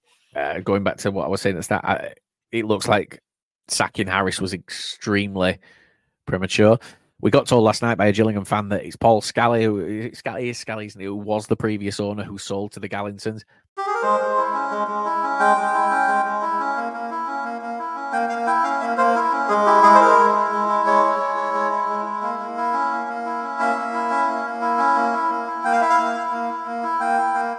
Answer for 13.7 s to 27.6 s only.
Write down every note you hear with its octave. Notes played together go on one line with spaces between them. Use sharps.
G4
G#4
A#4
G#3 C5
G#3
E4
C#4
G#3
G#3
E4
C#4
G#3 G5
G#3
E4
C#4
G#3
G#3
E4
C#4
A#3
A#3
E4
C#4
A#3
A#3
E4
C#4
A#3 G5
A#3 F5
E4 G5
C#4 F5
A#3 E5
A#3 C5
E4 A#4
C#4
G#3 G#4
E4 G4
G#3 G#4
C5
E4 A#4
G#3
E4
G#3
E4
G#3 C#5
E4
G#3
E4
G#3
E4
G#3
E4
A#3
A#3
E4
C#4
A#3
A#3
E4
C#4
A#3 E5
A#3
E4
C#4
A#3
A#3
E4
C#4
A#3
E4
A#3
E4
A#3 G5
F5
E4 E5
F5
A#3
E4
A#3
E4
A#3
E4
A#3 G5
E4
A#3